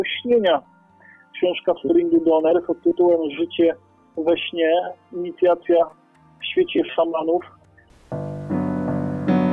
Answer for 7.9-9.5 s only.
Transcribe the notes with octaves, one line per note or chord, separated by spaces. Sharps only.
G1
G2 F#3 B3
G1
G2 F#3 B3